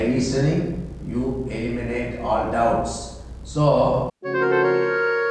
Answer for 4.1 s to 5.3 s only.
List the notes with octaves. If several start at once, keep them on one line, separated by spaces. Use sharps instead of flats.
C#3 F3 A3 C4 F#4 C#5
C5
A#4
A4 C5
A#4 C#5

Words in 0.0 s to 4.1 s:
reasoning, you eliminate all doubts. So,